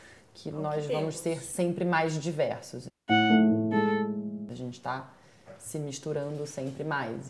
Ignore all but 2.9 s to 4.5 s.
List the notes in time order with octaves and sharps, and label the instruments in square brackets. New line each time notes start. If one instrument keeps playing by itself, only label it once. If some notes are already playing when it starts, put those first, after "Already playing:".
[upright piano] A2 [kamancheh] F#5
[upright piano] A3
A2
[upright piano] G#3 [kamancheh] A4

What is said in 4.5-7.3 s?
A gente está se misturando sempre mais.